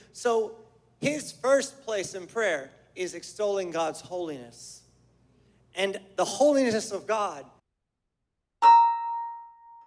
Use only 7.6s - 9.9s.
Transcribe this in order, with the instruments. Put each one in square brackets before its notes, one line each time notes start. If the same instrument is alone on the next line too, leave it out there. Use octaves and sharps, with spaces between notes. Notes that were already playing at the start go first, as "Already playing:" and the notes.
[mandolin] A#5 E6